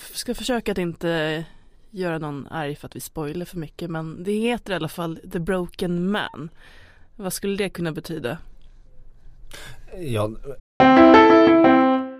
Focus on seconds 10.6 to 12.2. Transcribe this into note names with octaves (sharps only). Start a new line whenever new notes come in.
C4
E4
A4
E4
E4
C4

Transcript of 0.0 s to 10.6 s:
ska försöka att inte göra någon arg för att vi spoiler för mycket. Men det heter i alla fall The Broken Man. Vad skulle det kunna betyda? Jag,